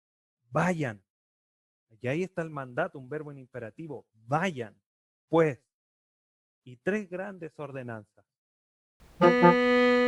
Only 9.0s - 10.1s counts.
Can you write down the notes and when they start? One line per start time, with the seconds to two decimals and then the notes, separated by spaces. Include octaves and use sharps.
9.21 F3 B3
9.42 F3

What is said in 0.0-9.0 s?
Vayan. Y ahí está el mandato, un verbo en imperativo. Vayan, pues. Y tres grandes ordenanzas.